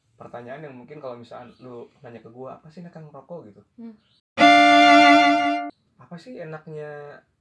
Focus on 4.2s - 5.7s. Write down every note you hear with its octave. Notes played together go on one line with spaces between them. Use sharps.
D4 F5